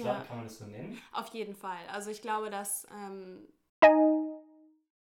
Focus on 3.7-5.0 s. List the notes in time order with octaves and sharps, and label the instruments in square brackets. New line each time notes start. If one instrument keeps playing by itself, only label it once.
[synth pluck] D#4 D#5 G#5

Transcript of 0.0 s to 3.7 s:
sagen, kann man das so nennen? Auf jeden Fall. Also ich glaube, dass ähm,